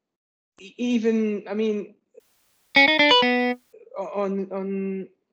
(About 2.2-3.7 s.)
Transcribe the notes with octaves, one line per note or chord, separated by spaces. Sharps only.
C#4
D#4
D4
B4
B3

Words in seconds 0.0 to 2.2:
even, I mean,